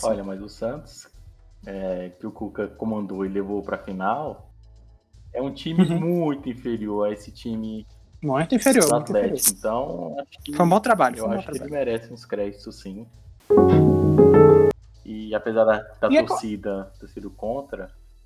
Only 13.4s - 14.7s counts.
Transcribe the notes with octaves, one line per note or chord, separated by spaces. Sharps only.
G#4
F#2 F#4
D#3
F#2
D#3
F#2 G#4
D#3 A4
G#4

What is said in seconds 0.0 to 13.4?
Sim. Olha, mas o Santos, é, que o Cuca comandou e levou para a final, é um time uhum. muito inferior a esse time muito inferior. Do Atlético. Inferior. Então, que, foi um bom trabalho. Eu um acho que ele merece uns créditos, sim.